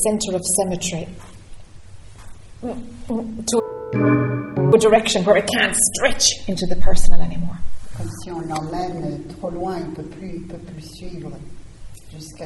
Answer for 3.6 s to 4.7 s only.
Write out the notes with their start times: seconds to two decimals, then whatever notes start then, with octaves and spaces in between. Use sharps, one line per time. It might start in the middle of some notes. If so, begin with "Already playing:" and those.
Already playing: A4 B4
3.93 B2 G#3 D4
4.56 C#3 F#3 G#4